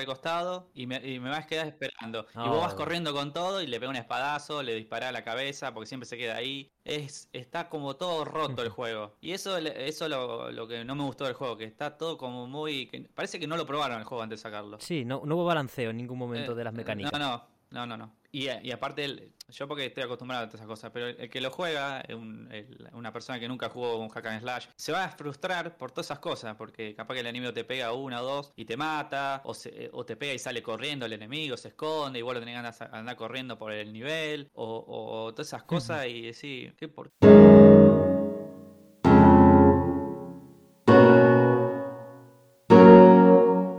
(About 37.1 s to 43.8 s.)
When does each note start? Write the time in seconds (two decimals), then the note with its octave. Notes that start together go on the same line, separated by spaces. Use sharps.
37.22 F#2 D#3 G#3 C#4
39.05 F2 C#3 G#3
40.88 B2 A#3 C#4 F#4
42.70 F#3 A#3 C#4 F#4 A#4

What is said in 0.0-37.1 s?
el costado y me, y me vas a quedar esperando. Y vos vas corriendo con todo y le pega un espadazo, le dispara a la cabeza porque siempre se queda ahí. Es, está como todo roto el juego. Y eso eso lo, lo que no me gustó del juego, que está todo como muy... parece que no lo probaron el juego antes de sacarlo. Sí, no, no hubo balanceo en ningún momento eh, de las mecánicas. No, no. No, no, no. Y, y aparte, yo porque estoy acostumbrado a todas esas cosas, pero el, que lo juega, una persona que nunca jugó un hack and slash, se va a frustrar por todas esas cosas, porque capaz que el enemigo te pega una o dos y te mata, o, se, o te pega y sale corriendo el enemigo, se esconde y vos lo tenés que andar, corriendo por el nivel, o, todas esas cosas y decir, ¿qué, ¿por